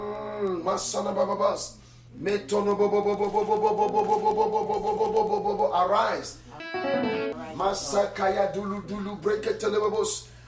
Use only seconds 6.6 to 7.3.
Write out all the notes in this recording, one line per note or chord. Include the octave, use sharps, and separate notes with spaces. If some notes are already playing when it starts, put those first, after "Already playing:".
Already playing: E4
F#4
C#4
B3
A3 E4
C#4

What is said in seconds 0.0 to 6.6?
Masana bababas. Arise.